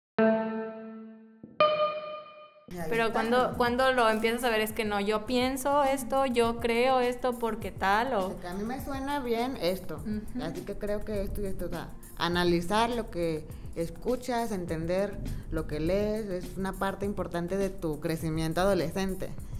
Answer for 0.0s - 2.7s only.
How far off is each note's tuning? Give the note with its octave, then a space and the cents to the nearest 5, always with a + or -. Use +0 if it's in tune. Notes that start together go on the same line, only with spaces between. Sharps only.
A3 +10
D#5 -45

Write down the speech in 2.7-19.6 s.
Pero cuando, cuando lo empiezas a ver es que no, yo pienso esto, yo creo esto porque tal o... a mí me suena bien esto. Así que creo que esto y esto, o sea, analizar lo que escuchas, entender lo que lees, es una parte importante de tu crecimiento adolescente.